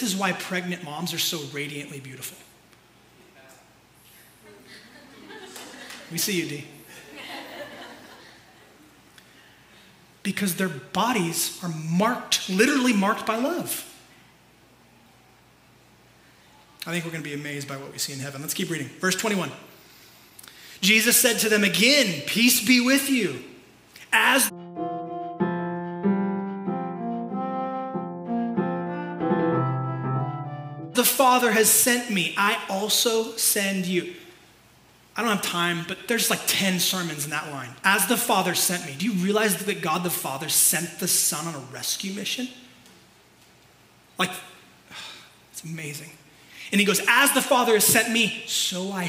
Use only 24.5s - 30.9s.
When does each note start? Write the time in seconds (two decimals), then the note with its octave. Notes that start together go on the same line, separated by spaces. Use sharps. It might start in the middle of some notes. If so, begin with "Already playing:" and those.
Already playing: F3
24.76 E3 F4
25.08 F4
25.40 F3 E4
26.03 G3 D4
26.66 F3 C4
26.98 A#3
27.30 G3 C4
27.94 F3
28.26 A#3
28.57 F3 C4
28.88 D4
29.20 E3 C4
29.30 F3
29.39 E3
29.52 C3 E4
29.84 E4
30.04 C3
30.15 D3 E4
30.47 D5
30.79 E3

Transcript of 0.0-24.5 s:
is why pregnant moms are so radiantly beautiful. We see you, D. Because their bodies are marked, literally marked by love. I think we're going to be amazed by what we see in heaven. Let's keep reading. Verse 21. Jesus said to them again, Peace be with you. As